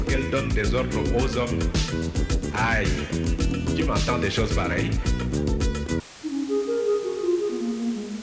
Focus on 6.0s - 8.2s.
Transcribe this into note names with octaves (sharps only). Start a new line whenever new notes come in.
D#4
C#4
G#4
A#4
G#4
F#4
F4
G#4
B3
A#3
A#3
G#3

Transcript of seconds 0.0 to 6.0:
qu'elle donne des ordres aux hommes. Aïe, tu m'entends des choses pareilles